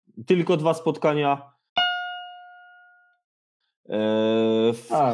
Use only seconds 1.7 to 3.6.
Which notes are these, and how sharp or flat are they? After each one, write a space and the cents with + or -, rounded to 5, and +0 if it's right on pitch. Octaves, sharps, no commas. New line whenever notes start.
F5 +45